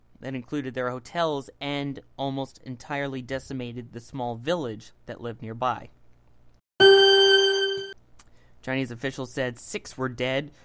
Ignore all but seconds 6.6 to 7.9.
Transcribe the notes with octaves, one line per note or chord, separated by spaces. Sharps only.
G4 G6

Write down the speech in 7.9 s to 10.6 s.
Chinese officials said six were dead,